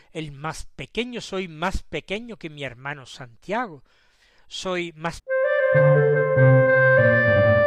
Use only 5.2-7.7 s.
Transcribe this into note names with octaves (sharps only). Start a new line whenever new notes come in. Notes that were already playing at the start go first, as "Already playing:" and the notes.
C5
D5
C5
D3 C5
A4
C5
C3 C5
C5
A#2 D5
A2
G2
A2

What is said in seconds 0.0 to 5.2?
el más pequeño, soy más pequeño que mi hermano Santiago, soy más